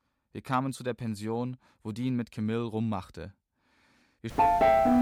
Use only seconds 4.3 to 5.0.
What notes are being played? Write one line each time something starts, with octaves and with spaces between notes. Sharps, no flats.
F5 A5
E5 G5
B3